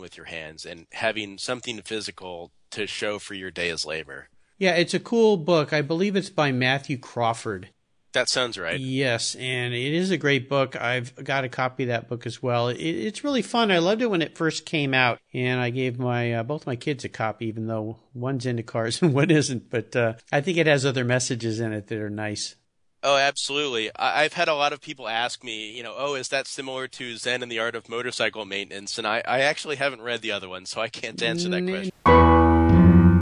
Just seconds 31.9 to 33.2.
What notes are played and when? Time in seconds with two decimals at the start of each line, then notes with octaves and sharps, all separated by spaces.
32.06 E2 B4 B5 C#6
32.69 F#2 F3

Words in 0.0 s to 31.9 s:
with your hands and having something physical to show for your day's labor. Yeah, it's a cool book. I believe it's by Matthew Crawford. That sounds right. Yes, and it is a great book. I've got a copy of that book as well. It, it's really fun. I loved it when it first came out, and I gave my uh, both my kids a copy, even though one's into cars and one isn't. But uh, I think it has other messages in it that are nice. Oh, absolutely. I- I've had a lot of people ask me, you know, oh, is that similar to Zen and the Art of Motorcycle Maintenance? And I, I actually haven't read the other one, so I can't answer that question.